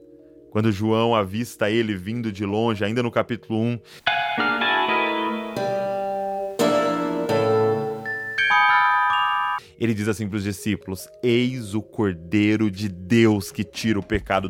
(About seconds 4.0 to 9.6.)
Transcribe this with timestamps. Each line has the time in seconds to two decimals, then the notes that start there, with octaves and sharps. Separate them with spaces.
4.07 F5 F#5 G#5 F#6
4.38 A#3 D4 G#4 F6
4.61 E4 F#4 G#5 A5
4.88 A3 E4 A#4 B4 D#5
5.56 G3
6.59 E2 F3 A#3 D4 E4 E5
7.29 A2 C#3 A4
8.06 A6
8.38 G6 G#6 C#7 D7 G7
8.50 G#5 B5 D#6 C#7
8.69 B5 E6 F6 A6
9.10 D6 F7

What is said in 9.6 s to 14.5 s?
ele diz assim para os discípulos: Eis o Cordeiro de Deus que tira o pecado